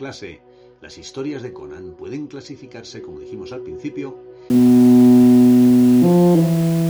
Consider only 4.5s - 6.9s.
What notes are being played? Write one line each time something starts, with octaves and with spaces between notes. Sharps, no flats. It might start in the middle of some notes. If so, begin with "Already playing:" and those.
Already playing: B2
F3
E3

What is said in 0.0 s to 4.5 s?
clase. Las historias de Conan pueden clasificarse, como dijimos al principio,